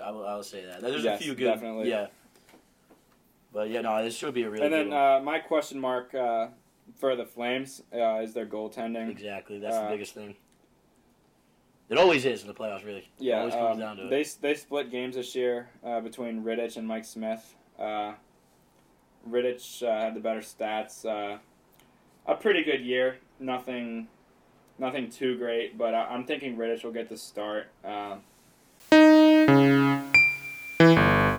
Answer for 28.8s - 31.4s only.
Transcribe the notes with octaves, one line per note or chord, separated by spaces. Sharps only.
D#4
C#3
D7
E3
G1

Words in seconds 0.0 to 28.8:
I will, I will say that. There's Yes, a few good, definitely. yeah. But yeah, no, this should be a really and good then uh, my question mark uh, for the Flames uh, is their goaltending. exactly, that's the uh, biggest thing. It always is in the playoffs, really. It Yeah, always comes um, down to it. they they split games this year uh, between Rittich and Mike Smith. Uh, Rittich uh, had the better stats. Uh, a pretty good year. Nothing, nothing too great, but I, I'm thinking Rittich will get the start. Um,